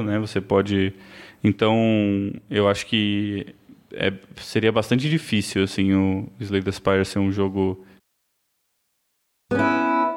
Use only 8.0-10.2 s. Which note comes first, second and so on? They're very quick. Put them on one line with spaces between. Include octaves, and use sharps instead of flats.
B3 C#4 E4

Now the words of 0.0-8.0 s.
né? Você pode. Então, eu acho que é, seria bastante difícil, assim, o Slay the Spire ser um jogo